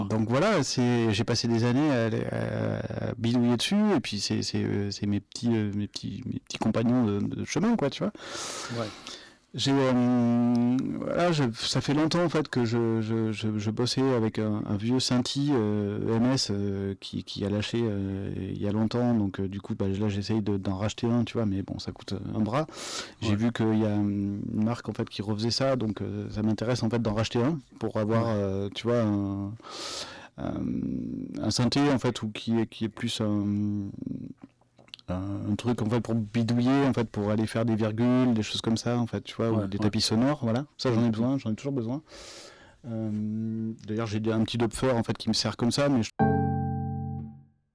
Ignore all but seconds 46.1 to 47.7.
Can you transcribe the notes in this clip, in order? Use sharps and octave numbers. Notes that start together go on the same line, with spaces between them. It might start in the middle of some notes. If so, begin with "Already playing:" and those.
F#2 C#3 A3 G5